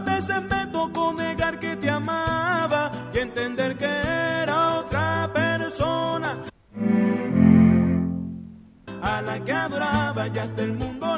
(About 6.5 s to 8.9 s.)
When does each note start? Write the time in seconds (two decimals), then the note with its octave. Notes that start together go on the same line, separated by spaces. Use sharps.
6.73 A2 G3 B3
7.31 F2 C3 F3 A3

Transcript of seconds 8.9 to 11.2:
a la que adoraba y hasta el mundo